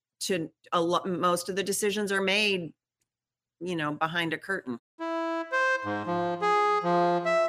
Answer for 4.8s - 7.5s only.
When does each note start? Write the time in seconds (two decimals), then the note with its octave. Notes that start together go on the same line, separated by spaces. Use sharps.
5.00 E4
5.52 C5
5.85 G#2
6.07 F3
6.42 G#4
6.83 F3
7.25 E5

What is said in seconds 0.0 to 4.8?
to a lot most of the decisions are made, you know, behind a curtain.